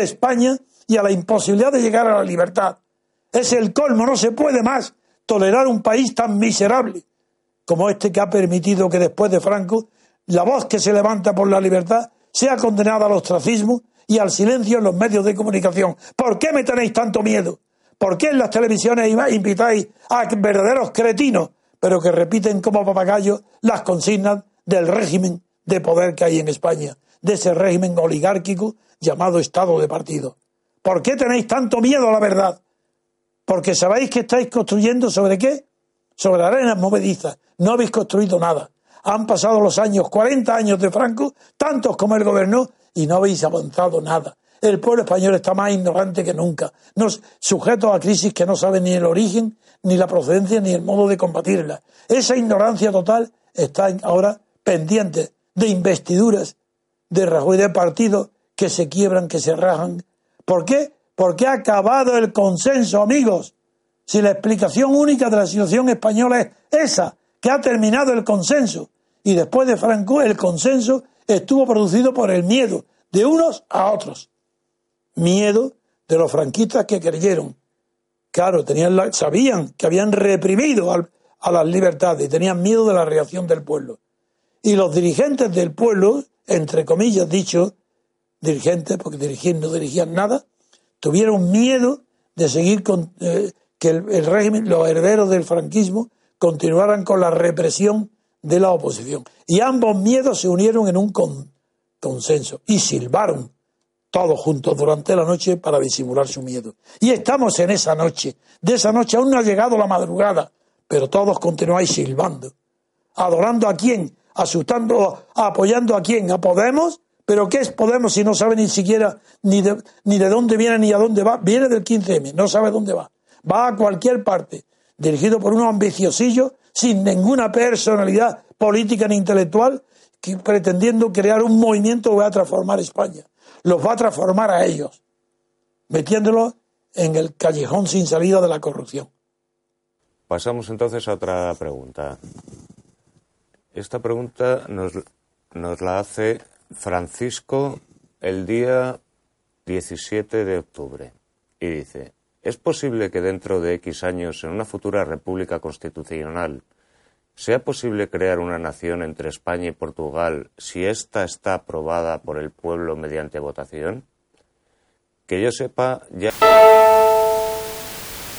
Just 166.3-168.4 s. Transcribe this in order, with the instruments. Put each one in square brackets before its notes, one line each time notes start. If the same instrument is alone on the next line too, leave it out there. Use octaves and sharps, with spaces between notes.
[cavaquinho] A4 E5